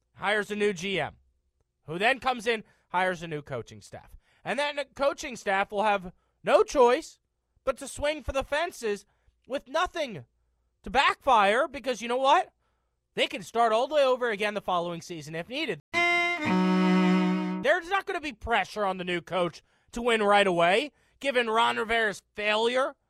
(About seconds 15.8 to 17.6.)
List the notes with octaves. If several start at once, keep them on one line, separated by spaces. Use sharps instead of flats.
F4
F#3 D#4